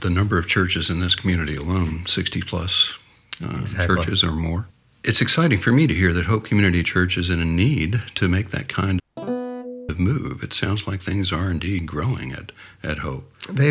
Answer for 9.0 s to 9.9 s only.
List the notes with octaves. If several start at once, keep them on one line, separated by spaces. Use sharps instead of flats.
E4
G3
B3